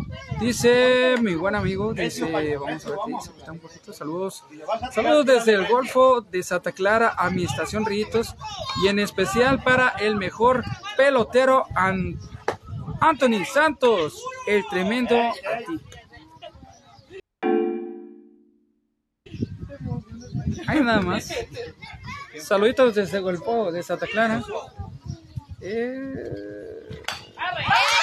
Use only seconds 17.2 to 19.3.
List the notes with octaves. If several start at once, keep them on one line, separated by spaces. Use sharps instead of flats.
A3 A#3 C4 D4 F4 A4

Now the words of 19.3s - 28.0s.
Hay nada más. Saluditos desde el Golfo de Santa Clara. Eh...